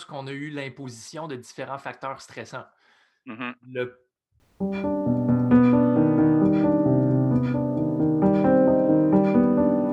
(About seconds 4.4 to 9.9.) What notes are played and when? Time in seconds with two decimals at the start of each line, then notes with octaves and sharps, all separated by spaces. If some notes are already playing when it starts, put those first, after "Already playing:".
4.60 G3
4.84 D4
5.06 B2
5.28 B2
5.51 B3
5.73 D4
5.96 D#3
6.18 D#3
6.41 G3
6.64 D4
6.86 C3
7.09 C3
7.31 B3
7.54 D4
7.76 D#3
8.00 D#3
8.22 G3
8.44 C4
8.67 D#4
8.89 D#3
9.12 G3
9.34 B3
9.57 D4